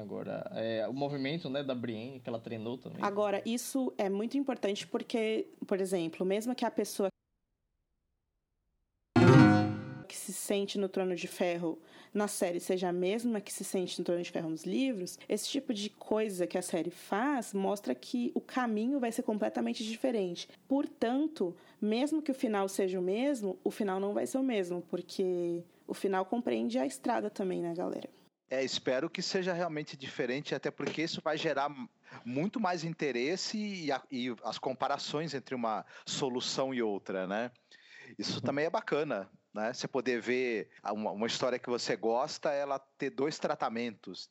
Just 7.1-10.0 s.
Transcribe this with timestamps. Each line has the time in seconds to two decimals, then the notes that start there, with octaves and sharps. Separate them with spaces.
9.16 A#2
9.22 F3
9.27 C3
9.33 D#3
9.39 G#2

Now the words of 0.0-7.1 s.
Agora, é, o movimento né, da Brienne, que ela treinou também. Agora, isso é muito importante porque, por exemplo, mesmo que a pessoa